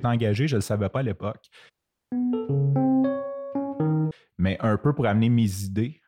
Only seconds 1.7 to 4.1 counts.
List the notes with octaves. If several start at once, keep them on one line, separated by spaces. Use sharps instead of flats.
B3
A4
C#3
C4
C#5
C#4
D#3